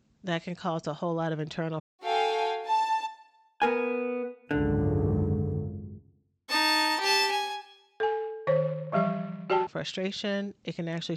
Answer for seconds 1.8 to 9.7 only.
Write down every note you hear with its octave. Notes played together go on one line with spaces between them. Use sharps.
F#4 A4 F5 G5 G#5
A5
B3 A#4 G#5
G#1 C#2 F#2 D3
D#4 A5
G4 A5
G#5
A4 G#5
D#3 C5 C#5
E3 F3 G3 G4 D5
F#4 G4 D5 G5 A5